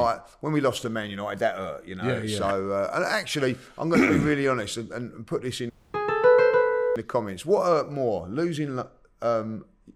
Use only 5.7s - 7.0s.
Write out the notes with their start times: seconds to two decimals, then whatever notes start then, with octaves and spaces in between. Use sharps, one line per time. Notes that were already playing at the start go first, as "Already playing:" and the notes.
5.94 G#4
6.08 A4
6.24 B4
6.38 C5
6.53 B4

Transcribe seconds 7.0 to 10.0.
the comments. What hurt more, losing um,